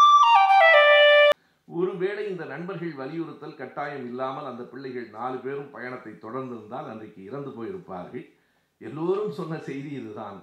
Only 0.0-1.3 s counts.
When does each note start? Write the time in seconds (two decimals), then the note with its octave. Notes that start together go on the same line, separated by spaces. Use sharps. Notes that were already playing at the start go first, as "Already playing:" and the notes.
Already playing: D6
0.22 A#5
0.35 G5
0.48 G5
0.60 E5
0.73 D5